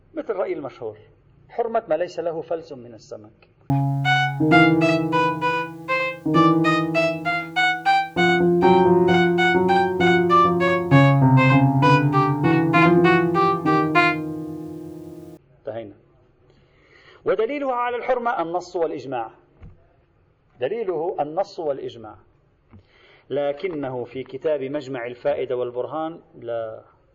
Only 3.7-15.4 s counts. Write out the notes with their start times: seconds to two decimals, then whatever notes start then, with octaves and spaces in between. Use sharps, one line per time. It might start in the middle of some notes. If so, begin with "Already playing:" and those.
Already playing: C#3
4.05 F#5
4.40 D#3
4.51 E3 F5
4.81 E5
5.13 B4
5.42 B4
5.89 C5
6.25 D#3
6.34 E3 D5
6.65 D#5
6.95 E5
7.25 F5
7.56 F#5
7.86 G5
8.16 F3 F#5
8.40 F3
8.62 F#3 G5
8.85 F3
9.08 F3 F#5
9.38 F#5
9.55 F#3
9.69 G5
10.00 F3 F#5
10.30 D5
10.45 F3
10.61 C#5
10.91 C#3 C#5
11.21 C3
11.37 C5
11.52 C#3
11.82 D3 B4
12.13 G4
12.43 E3 F#4
12.73 E3 F4
12.86 F3
12.97 E3
13.05 F#4
13.35 G4
13.65 D#3 G4
13.95 F4